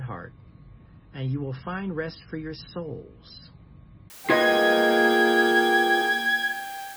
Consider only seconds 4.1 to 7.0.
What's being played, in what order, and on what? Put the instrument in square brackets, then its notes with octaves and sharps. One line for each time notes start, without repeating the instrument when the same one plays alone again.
[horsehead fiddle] A#3 G#4 [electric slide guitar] F4 B4 D#5 [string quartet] G5 [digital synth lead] G#6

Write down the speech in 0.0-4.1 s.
heart, and you will find rest for your souls.